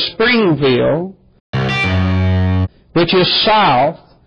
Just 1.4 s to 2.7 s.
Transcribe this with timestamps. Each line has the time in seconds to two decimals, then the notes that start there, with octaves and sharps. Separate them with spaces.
1.54 C2
1.70 G4
1.84 F#2